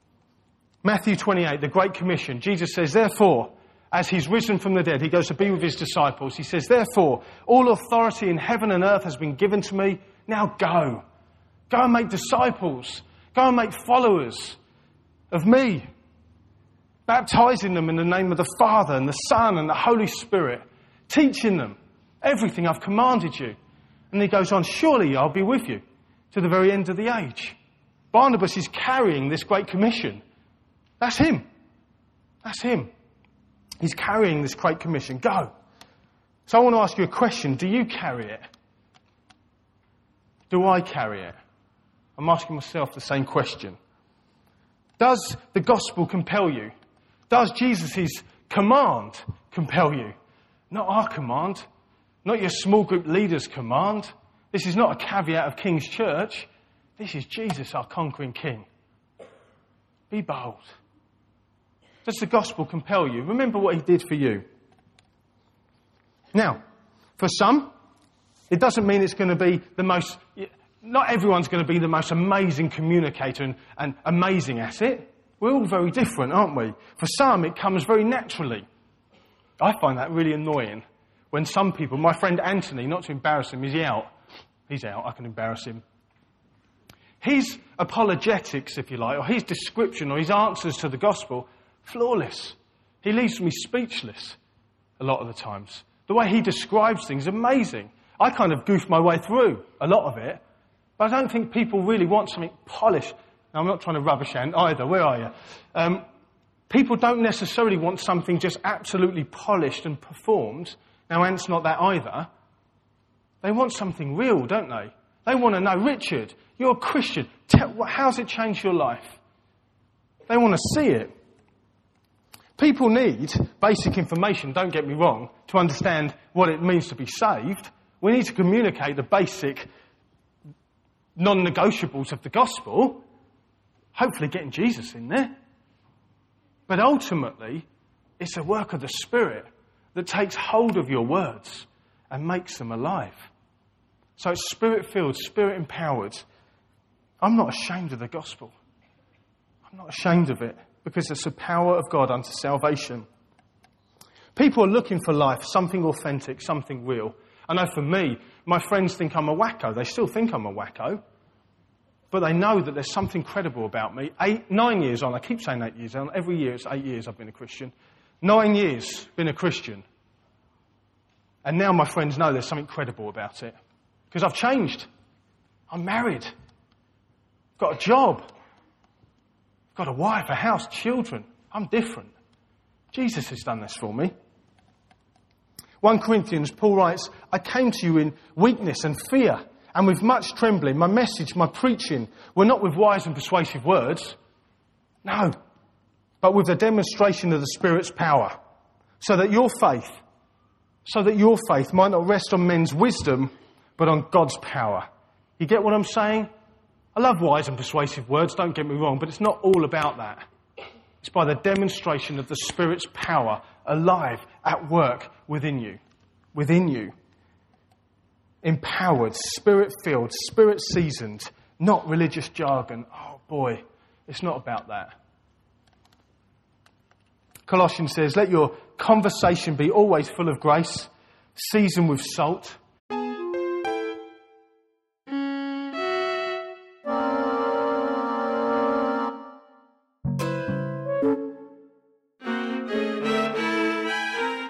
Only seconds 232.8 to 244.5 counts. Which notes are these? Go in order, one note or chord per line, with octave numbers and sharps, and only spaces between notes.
B3 G#4 G#5 A5
F4
C5
E4 A4 G5
C#4
F#4 E5
A#3 C4 C#4 D5
C#3 F#3 A#3
E4 B4 C5
C#3 G3 C#4
C#5
C#4 A4
A#3 C4 F#4
A3 C#4 G#4 D#5
D3 A3 C4 A#4 E5 G5
A3 E4 A4 A#4 A5
G5 G#5 B5
C4 A#4